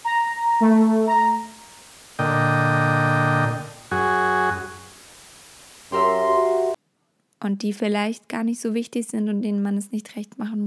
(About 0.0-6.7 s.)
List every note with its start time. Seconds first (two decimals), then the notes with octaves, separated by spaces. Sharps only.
0.04 A#5
0.60 A3
1.07 A#5
2.19 A#2 D3 D#5 G5
3.91 F#2 F#4 G#4
5.92 F#2 G4 A#4 E5 C6
6.26 F#4